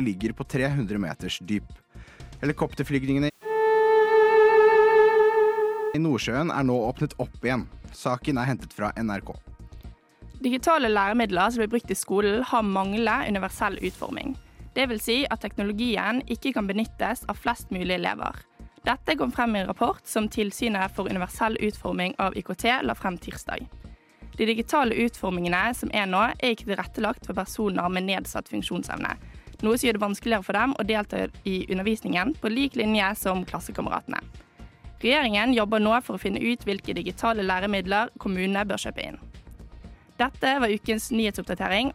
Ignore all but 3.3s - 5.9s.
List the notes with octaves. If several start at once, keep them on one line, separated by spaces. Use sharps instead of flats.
G#4 A4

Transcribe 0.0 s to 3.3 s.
ligger på 300 meters dyp. Helikopterflygningene